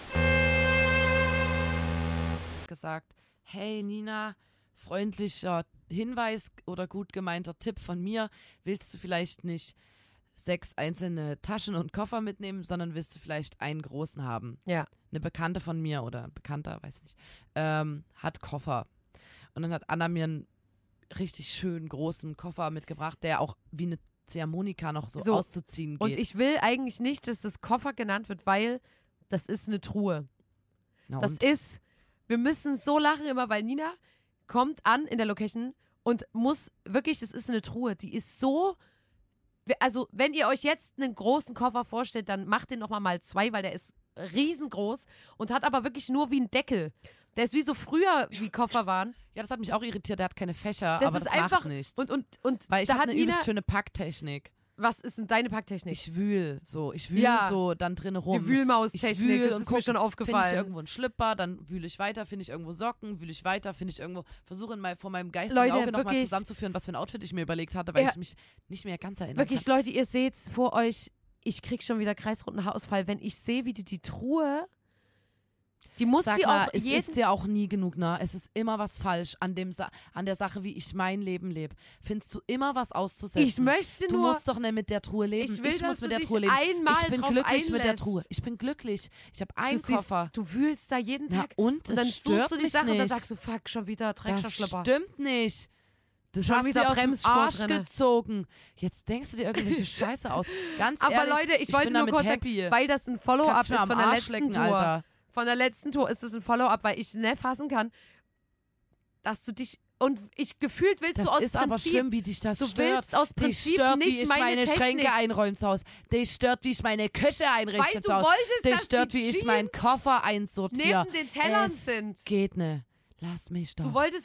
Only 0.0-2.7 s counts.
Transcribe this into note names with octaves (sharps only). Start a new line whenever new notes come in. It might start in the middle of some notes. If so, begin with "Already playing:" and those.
E2 C5